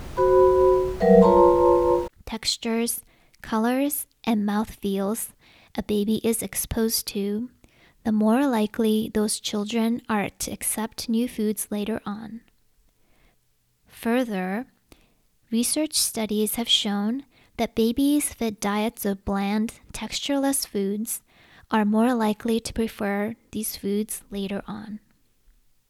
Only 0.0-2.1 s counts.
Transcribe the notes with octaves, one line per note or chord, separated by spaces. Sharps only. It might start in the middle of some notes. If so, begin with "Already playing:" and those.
F#4 C5 B5
F#3 G3 A#4 B4 E5
F4 B4 C#5 A5 A#5 C6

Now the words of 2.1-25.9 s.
textures, colors, and mouth feels a baby is exposed to, the more likely those children are to accept new foods later on. Further, research studies have shown that babies fed diets of bland, textureless foods are more likely to prefer these foods later on.